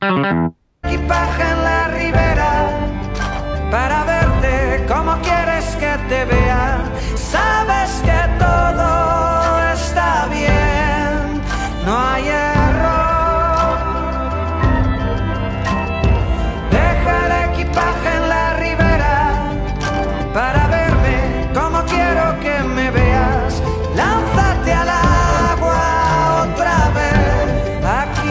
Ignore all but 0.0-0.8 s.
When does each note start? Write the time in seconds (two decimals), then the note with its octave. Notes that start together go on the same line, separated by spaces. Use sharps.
0.02 G3
0.09 F#3
0.16 C#3
0.24 G3
0.31 E2